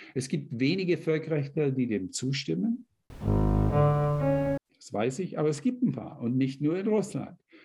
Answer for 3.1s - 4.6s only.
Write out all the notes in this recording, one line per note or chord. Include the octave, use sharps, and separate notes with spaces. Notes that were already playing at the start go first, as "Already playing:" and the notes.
G#1
D3
C#4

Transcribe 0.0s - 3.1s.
Es gibt wenige Völkerrechtler, die dem zustimmen,